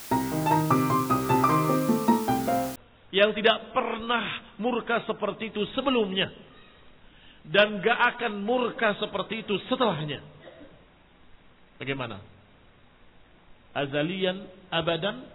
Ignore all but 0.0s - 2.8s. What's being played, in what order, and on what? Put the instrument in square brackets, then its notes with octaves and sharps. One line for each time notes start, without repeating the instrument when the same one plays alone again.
[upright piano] C2 A#5
D#3
A5
D#3 A#5
C3 D6
C3 C6
C2 D#6
C3 A5
D6
D#3 C6
C4
A3
A3 A#5
C2 G5
C4 F5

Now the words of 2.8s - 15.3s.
yang tidak pernah murka seperti itu sebelumnya dan gak akan murka seperti itu setelahnya. Bagaimana? Azalian, abadan